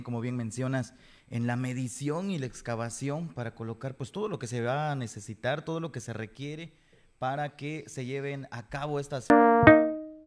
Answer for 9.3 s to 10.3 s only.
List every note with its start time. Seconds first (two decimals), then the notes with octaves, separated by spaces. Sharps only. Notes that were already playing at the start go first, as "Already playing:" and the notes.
Already playing: A#3 D4
9.67 D#4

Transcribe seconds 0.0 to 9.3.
como bien mencionas, en la medición y la excavación para colocar pues todo lo que se va a necesitar, todo lo que se requiere para que se lleven a cabo estas